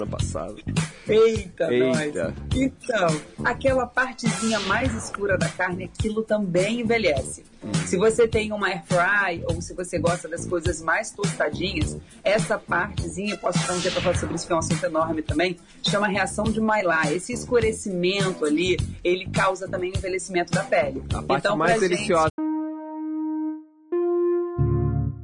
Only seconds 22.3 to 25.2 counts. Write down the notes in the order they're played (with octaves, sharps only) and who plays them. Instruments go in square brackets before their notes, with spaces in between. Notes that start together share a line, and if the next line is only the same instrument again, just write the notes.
[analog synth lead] D#4
F4
[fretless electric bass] D2 A2 C#3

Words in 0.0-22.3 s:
passada. Eita, Eita. nós. Então, aquela partezinha mais escura da carne, aquilo também envelhece. Se você tem uma air fry ou se você gosta das coisas mais tostadinhas, essa partezinha, posso ficar um dia para falar sobre isso, que é um assunto enorme também, chama reação de Maillard. Esse escurecimento ali, ele causa também o envelhecimento da pele. A parte então, mais deliciosa